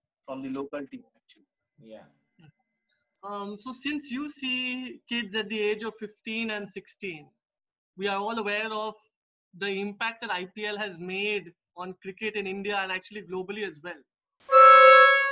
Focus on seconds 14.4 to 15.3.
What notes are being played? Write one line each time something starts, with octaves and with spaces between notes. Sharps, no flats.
C5 C#5 E6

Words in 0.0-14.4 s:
from the local team actually. yeah Um, so since you see kids at the age of 15 and 16, we are all aware of the impact that IPL has made on cricket in India and actually globally as well.